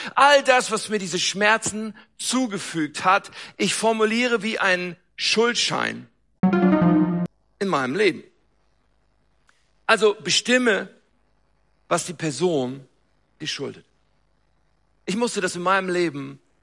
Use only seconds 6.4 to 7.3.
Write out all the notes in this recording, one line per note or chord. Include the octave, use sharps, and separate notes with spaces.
F#3
F4
D4
D#4
F3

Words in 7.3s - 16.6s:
in meinem Leben. Also bestimme, was die Person dir schuldet. Ich musste das in meinem Leben